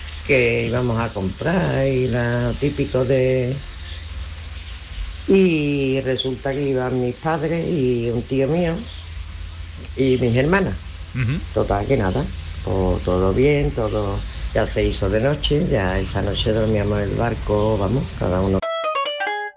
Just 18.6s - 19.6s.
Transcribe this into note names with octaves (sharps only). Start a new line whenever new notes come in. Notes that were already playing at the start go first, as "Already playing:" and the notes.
E5
D#5
C#5
D5
G4
G#4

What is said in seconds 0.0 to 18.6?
que íbamos a comprar y la típico de y resulta que iban mis padres y un tío mío y mis hermanas. Total que nada, pues todo bien, todo ya se hizo de noche, ya esa noche dormíamos en el barco, vamos, cada uno